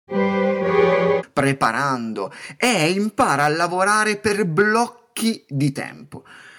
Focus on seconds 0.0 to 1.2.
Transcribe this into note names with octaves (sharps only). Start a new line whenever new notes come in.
G3 G4 B4 C5
F3 G4 G#4 B4 C#5 D5